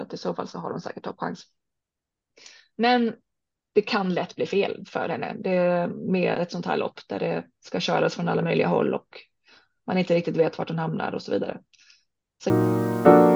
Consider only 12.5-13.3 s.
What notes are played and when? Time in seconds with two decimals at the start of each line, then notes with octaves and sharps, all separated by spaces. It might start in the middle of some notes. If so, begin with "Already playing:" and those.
Already playing: A#2 F#3 A#3 D#4
13.05 F3 A#3 D4 F#4 A4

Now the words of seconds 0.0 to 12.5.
att i så fall så har de säkert toppchans. Men det kan lätt bli fel för henne. Det är mer ett sånt här lopp där det ska köras från alla möjliga håll och man inte riktigt vet vart hon hamnar och så vidare. Så